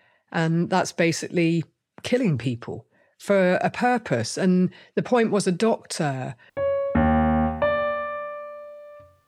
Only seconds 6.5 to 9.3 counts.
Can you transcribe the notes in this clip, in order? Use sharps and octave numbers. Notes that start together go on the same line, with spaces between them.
C#5
D#2
D5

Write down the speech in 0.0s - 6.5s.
and that's basically killing people for a purpose. And the point was a doctor.